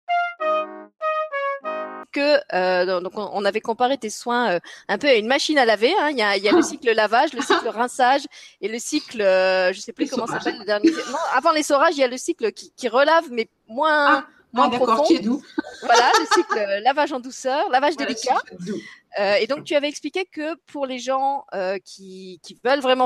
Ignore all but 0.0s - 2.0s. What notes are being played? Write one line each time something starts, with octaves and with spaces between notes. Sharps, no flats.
F5
G#3 D#4 F#4 D#5
D#5
C#5
G#3 C4 D#4 F#4 D#5